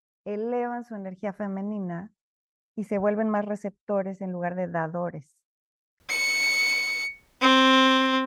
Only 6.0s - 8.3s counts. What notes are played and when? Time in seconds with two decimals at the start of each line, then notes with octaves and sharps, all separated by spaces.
6.10 C#7
7.41 C4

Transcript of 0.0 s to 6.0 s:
elevan su energía femenina y se vuelven más receptores en lugar de dadores.